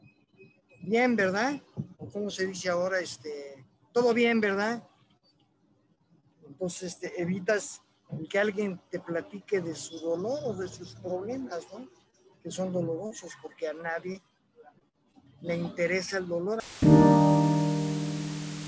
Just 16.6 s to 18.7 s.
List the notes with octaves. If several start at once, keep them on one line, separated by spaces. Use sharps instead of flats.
D#3 G3 A#3 D4 D#4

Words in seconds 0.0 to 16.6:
Bien, ¿verdad? ¿Cómo se dice ahora? Este, todo bien, ¿verdad? Entonces este, evitas que alguien te platique de su dolor o de sus problemas, ¿no? Que son dolorosos, porque a nadie le interesa el dolor.